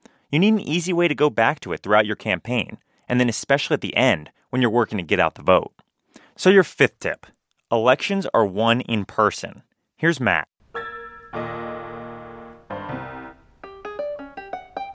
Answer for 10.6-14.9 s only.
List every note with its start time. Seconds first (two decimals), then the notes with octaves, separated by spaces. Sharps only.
10.74 A#4 E6 G#6 A6
11.33 D#2 A#2 A4 D#5
12.70 G#1 G2 C5
12.89 C2 C3
13.64 G4
13.85 G#4
13.99 D5
14.19 C#4
14.37 G4
14.53 F#5
14.77 G5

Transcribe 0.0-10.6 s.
You need an easy way to go back to it throughout your campaign, and then especially at the end when you're working to get out the vote. So, your fifth tip elections are won in person. Here's Matt.